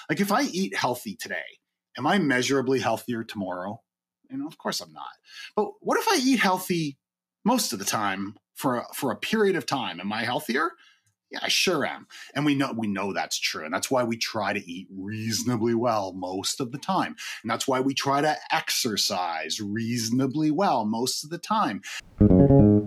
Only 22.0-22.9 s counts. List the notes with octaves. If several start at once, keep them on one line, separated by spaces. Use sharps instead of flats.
G#2
F#2
C#3
C#3
G#2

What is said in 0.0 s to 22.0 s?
Like if I eat healthy today, am I measurably healthier tomorrow? Know, of course I'm not. But what if I eat healthy most of the time for a, for a period of time? Am I healthier? Yeah, I sure am. And we know we know that's true. And that's why we try to eat reasonably well most of the time. And that's why we try to exercise reasonably well most of the time.